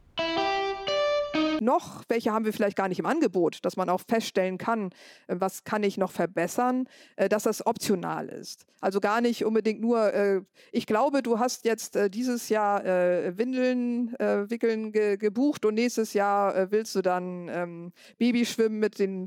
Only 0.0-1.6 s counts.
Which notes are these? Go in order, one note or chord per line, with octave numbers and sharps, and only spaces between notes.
E4
G4
D5
D#4